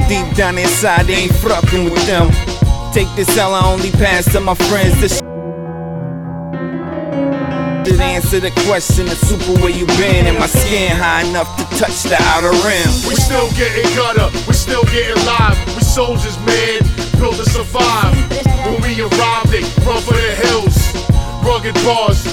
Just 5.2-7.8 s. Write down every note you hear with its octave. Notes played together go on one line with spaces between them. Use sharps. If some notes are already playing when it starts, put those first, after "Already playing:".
Already playing: E2 B3
F3
E2
C3
E2
F3 C4
E4
E2 D4
D#4
C#3 C#4
C4
E2
C4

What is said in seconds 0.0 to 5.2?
deep down inside they ain't fucking with them. Take this L, I only pass to my friends. This